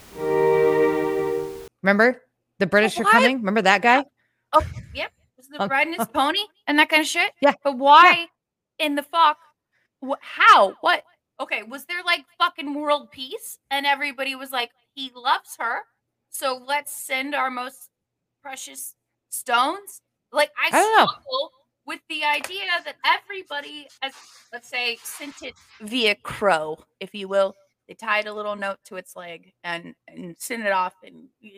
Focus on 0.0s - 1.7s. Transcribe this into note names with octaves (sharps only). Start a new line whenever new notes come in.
D#3 G4 A#4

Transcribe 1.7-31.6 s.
Remember? The British are coming. Remember that guy? oh, yep, was the Um, bride and his pony and that kind of shit. Yeah, but why in the fuck? How? What? Okay, was there like fucking world peace and everybody was like, he loves her, so let's send our most precious stones? Like I, I struggle with the idea that everybody, as let's say, sent it via crow, if you will. They tied a little note to its leg and and sent it off, and